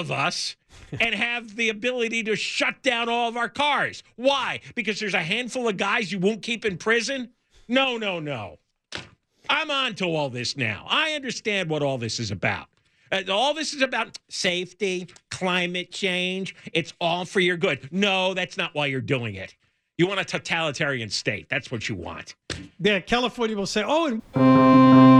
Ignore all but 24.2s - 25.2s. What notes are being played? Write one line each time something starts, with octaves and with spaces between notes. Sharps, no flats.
C3 C4
C3
C3
C3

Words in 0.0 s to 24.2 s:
of us and have the ability to shut down all of our cars. Why? Because there's a handful of guys you won't keep in prison? No, no, no. I'm on to all this now. I understand what all this is about. Uh, all this is about safety, climate change. It's all for your good. No, that's not why you're doing it. You want a totalitarian state. That's what you want. Yeah, California will say, oh, and